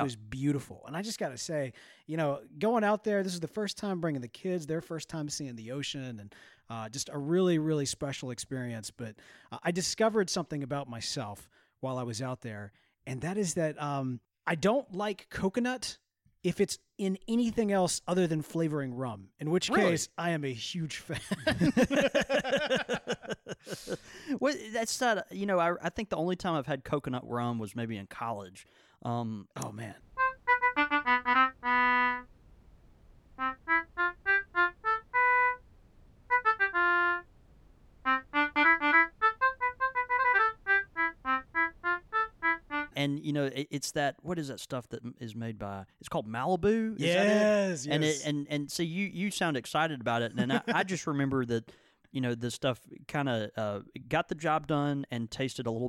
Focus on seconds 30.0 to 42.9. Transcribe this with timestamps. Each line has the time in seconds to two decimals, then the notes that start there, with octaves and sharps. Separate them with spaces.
30.18 C5
30.48 B4
30.62 B4
30.77 D4
30.91 D4
31.06 B3
31.26 B3
31.35 C4
31.64 B3
33.39 C4
33.69 E4
33.98 F4
34.27 G4
34.56 F4
34.86 A4
35.14 B4
36.31 B4
36.45 A4
36.60 G4
36.74 F4
38.06 C4
38.35 D4
38.56 D4
38.64 E4
38.82 D4
38.93 E4
39.22 A4
39.41 C5
39.61 B4
39.81 C5
39.95 B4
40.10 B4
40.19 C5
40.24 B4
40.34 G4
40.39 A4
40.68 G4
40.97 E4
41.26 C4
41.56 E4
41.85 F4
42.13 A4
42.43 E4
42.72 D4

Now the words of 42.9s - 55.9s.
and you know, it, it's that. What is that stuff that is made by? It's called Malibu. Is that it? Yes, And it, and and so you you sound excited about it, and I, I just remember that. You know, the stuff kind of uh, got the job done and tasted a little